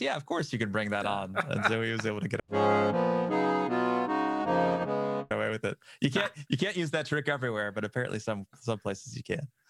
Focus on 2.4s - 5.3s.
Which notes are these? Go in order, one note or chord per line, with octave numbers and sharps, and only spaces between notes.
G#2 F3 G#3 C#4 G#4
A#2 F3 B3
C#3 F#3 B3 D#4 G#4
B2 F#3 B3 F4
C#3 G#3 D#4 F#4
F2 C#3 F3 A#3 D#4
C#3 G#3 B3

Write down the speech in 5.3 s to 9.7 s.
away with it. You can't you can't use that trick everywhere, but apparently some some places you can.